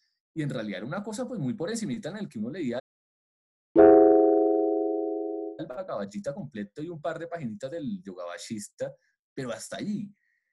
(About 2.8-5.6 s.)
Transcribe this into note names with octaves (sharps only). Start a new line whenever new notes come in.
E4 G4 G#4 C5 E5 F#5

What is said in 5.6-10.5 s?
el Bhagavad completo y un par de paginitas del Yoga Vashista, pero hasta allí.